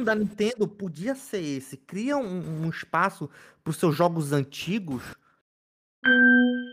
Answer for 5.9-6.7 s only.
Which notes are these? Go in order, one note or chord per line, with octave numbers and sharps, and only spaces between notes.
B3 G6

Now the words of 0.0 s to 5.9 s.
da Nintendo podia ser esse: cria um, um espaço para os seus jogos antigos